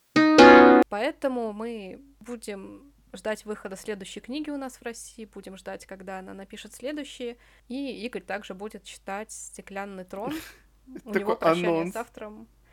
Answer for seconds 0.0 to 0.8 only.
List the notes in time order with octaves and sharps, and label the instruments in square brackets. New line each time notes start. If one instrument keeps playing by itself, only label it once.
[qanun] D#4
B3 C#4 F4 F#4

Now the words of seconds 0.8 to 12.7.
Поэтому мы будем ждать выхода следующей книги у нас в России, будем ждать, когда она напишет следующие, и Игорь также будет читать «Стеклянный трон». У него прощание с автором